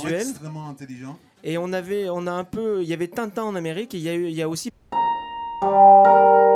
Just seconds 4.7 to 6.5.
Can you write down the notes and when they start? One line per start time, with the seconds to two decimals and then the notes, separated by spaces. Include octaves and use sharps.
4.92 A#5
5.62 G3
6.05 A#4